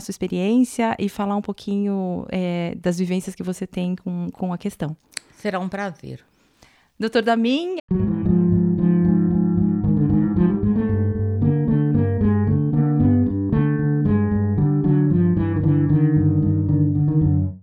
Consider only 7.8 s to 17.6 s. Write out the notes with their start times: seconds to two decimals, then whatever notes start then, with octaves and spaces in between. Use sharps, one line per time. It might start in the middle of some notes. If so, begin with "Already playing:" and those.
7.91 F#3
7.99 G#2
8.08 E3
8.25 G#2 F3
8.52 G#2
8.78 G#2 F3
9.05 G#2
9.31 G#2
9.57 G#2
9.84 G#2 D#3
9.97 D3
10.10 G#2 D#3
10.23 E3
10.36 G#2 F3
10.50 G3
10.63 G#2 G#3
10.76 A3
10.89 G2
11.15 G2
11.41 D3 A#3
11.68 D3 A3
11.94 G2 A#3
12.21 G2 G#3
12.47 D3 A3
12.73 D3 A#3
13.00 G2 B3
13.26 G2
13.52 D3 A3
13.79 D3
14.05 G2 G#3
14.31 G2
14.58 D3 G3
14.84 D3 F#3
15.10 G2 F3
15.36 G2 E3
15.56 D#3
15.63 D3 E3
15.89 D3 D#3
16.16 G2
16.42 G2
16.69 D3 D#3
16.95 D3
17.08 D#3
17.21 F#2 D3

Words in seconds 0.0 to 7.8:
sua experiência e falar um pouquinho é, das vivências que você tem com, com a questão. Será um prazer. Dr. Damin